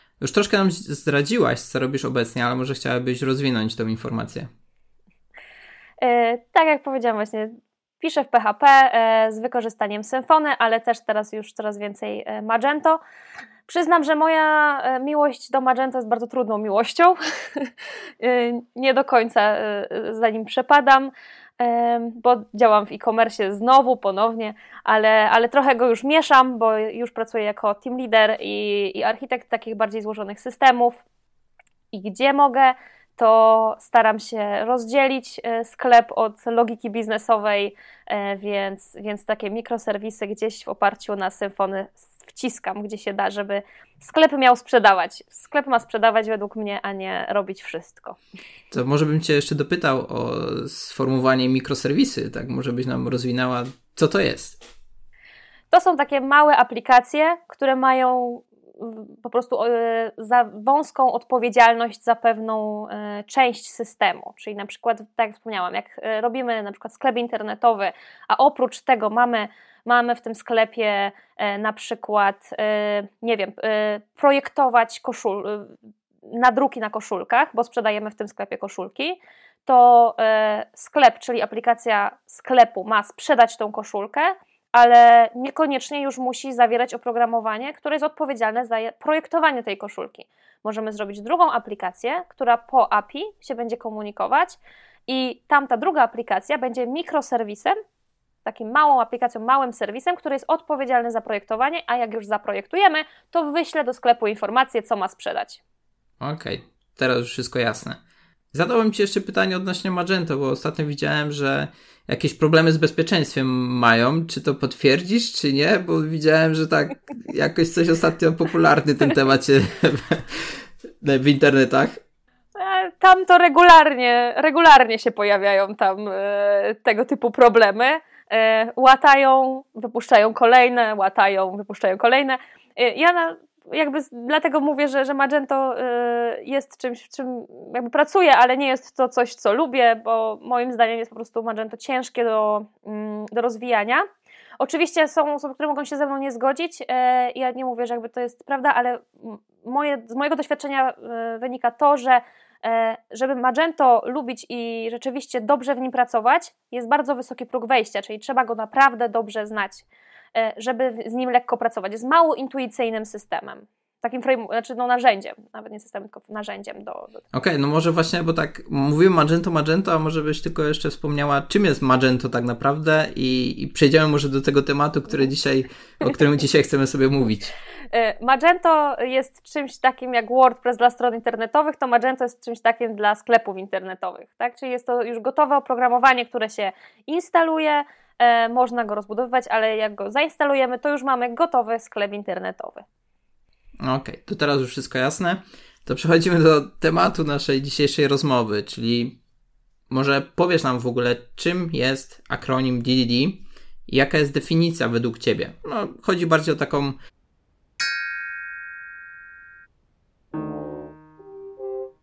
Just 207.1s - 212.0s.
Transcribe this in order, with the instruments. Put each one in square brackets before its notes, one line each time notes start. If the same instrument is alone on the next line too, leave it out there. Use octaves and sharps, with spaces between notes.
[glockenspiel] F6 G6 G#6 A#6 C#7 D#7
[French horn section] D2 [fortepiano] D#3
[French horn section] G4
G4 C5